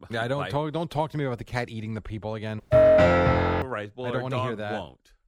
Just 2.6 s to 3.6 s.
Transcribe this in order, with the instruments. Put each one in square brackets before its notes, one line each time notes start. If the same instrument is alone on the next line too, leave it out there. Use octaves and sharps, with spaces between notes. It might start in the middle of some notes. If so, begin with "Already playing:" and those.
[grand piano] F1 [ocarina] D#5
[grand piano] F2 F3
F1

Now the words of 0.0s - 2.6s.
Yeah, I don't by- talk. Don't talk to me about the cat eating the people again.